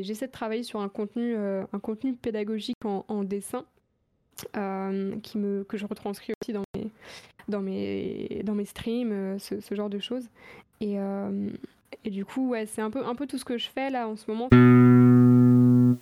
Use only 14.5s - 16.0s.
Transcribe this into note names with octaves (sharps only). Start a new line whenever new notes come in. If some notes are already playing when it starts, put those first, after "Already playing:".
B2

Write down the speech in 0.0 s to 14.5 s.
j'essaie de travailler sur un contenu un contenu pédagogique en, en dessin qui me, que je retranscris aussi dans mes, dans mes, dans mes streams, ce, ce, genre de choses. Et, et du coup, ouais, c'est un peu, un peu tout ce que je fais là en ce moment,